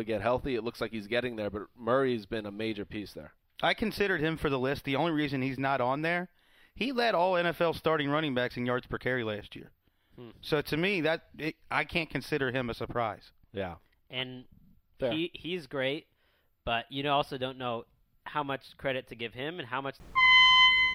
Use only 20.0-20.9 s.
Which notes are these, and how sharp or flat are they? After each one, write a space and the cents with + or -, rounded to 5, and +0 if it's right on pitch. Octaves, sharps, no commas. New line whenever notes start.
C6 -40